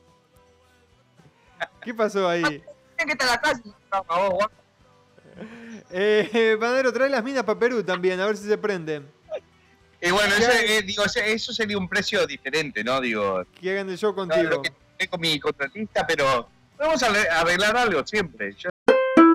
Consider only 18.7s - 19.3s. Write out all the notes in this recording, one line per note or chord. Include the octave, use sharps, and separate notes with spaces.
C5
E4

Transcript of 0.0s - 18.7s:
¿Qué pasó ahí? Que estar acá. si no, a vos, guapo. Eh, bananero, trae las minas para Perú también, a ver si se prenden. Y bueno, ¿Qué eso, eh, digo, eso sería un precio diferente, ¿no? Digo, Que hagan el show no, contigo. lo que tengo con mi contratista, pero vamos a arre- arreglar algo siempre. Yo